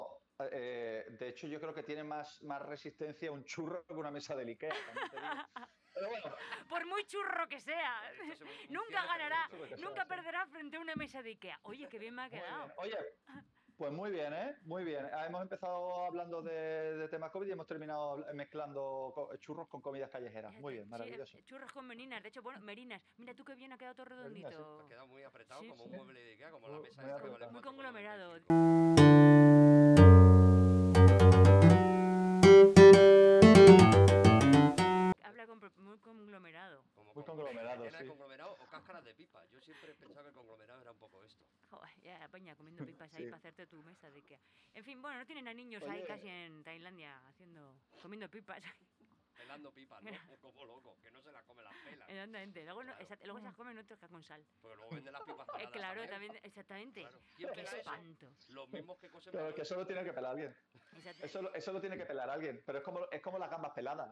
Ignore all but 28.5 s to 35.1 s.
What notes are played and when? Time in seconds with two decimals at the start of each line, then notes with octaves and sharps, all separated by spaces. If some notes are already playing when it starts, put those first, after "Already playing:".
Already playing: E3
28.97 D3
29.97 F#2
30.95 F#2
31.08 G2
31.19 F#2
31.32 F#2
31.45 G2
31.62 E3
31.70 F#3
32.43 G3
32.76 G3
32.93 G3
33.42 A3
33.55 G3
33.67 F#3
33.79 A2
33.92 G2
34.08 G2
34.24 A2
34.41 C#3
34.53 D3
34.78 F#3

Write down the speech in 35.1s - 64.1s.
Habla con pro- muy conglomerado. Como Muy con- conglomerado, de sí. conglomerado o cáscaras de pipa. Yo siempre he pensado que el conglomerado era un poco esto. Joder, ya, peña, comiendo pipas ahí Sí. para hacerte tu mesa de Ikea. En fin, bueno, no tienen a niños ahí Oye. casi en Tailandia haciendo, comiendo pipas. Pelando pipas, ¿no? Como loco, que no se las come las pelas. Exactamente. Luego, no- Claro. exact- luego se las comen otros que con sal. Porque luego venden las pipas Eh, claro, también. también, exactamente. Claro. ¿Quién Qué pela eso? espanto. Los mismos que cosen Pero que eso lo tiene que pelar alguien. Eso, lo- eso lo tiene que pelar alguien. Pero es como, es como las gambas peladas.